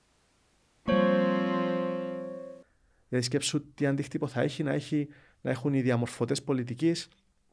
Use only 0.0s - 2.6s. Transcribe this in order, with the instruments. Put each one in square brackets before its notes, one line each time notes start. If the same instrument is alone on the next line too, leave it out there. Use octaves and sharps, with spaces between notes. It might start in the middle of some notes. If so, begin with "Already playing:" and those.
[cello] F3 C4 [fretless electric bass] G3 A#3 [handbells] C5 C#5 C#6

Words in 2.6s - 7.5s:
Δηλαδή σκέψου τι αντίκτυπο θα έχει να, έχει, να έχουν οι διαμορφωτές πολιτικής